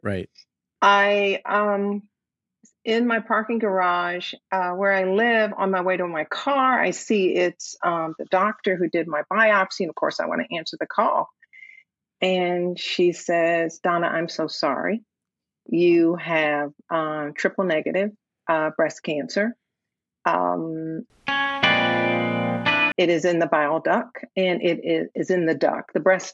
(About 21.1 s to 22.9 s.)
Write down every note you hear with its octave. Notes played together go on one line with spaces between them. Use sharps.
C#4
A#2 F3 G#3 C4 B4 D5
D4 E4 B4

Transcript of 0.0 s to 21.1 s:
Right. I, um, in my parking garage uh, where I live, on my way to my car, I see it's um, the doctor who did my biopsy. And of course, I want to answer the call. And she says, Donna, I'm so sorry. You have um, triple negative uh, breast cancer. Um,